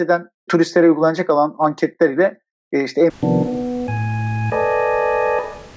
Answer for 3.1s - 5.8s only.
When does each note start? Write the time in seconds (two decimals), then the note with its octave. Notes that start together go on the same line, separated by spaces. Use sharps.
3.23 C3 D#3 F3 B3 D4
3.46 B3
3.88 A2 G#5
4.52 A4 B4 D5 D#5 G#5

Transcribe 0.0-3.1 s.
eden turistlere uygulanacak olan anketler ile e, işte